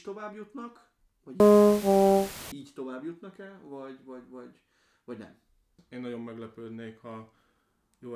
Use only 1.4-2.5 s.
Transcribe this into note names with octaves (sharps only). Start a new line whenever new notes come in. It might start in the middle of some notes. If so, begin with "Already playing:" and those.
Already playing: G#3
G3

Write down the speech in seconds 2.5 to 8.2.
így tovább jutnak-e? Vagy, vagy, vagy, vagy nem? Én nagyon meglepődnék, ha jó